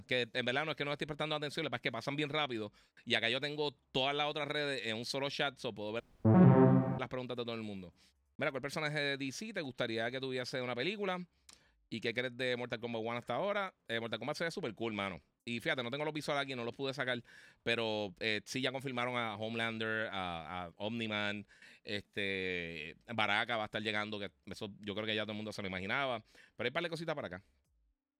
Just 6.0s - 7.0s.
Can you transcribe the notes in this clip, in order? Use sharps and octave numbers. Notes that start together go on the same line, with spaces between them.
A2
F#3
C3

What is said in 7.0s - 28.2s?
las preguntas de todo el mundo. Mira, ¿cuál personaje de DC te gustaría que tuviese una película? ¿Y qué crees de Mortal Kombat 1 hasta ahora? Eh, Mortal Kombat se ve súper cool, mano. Y fíjate, no tengo los visuales aquí, no los pude sacar, pero eh, sí ya confirmaron a Homelander, a, Omni-Man, este, Baraka va a estar llegando, que eso yo creo que ya todo el mundo se lo imaginaba. Pero hay un par de cositas para acá.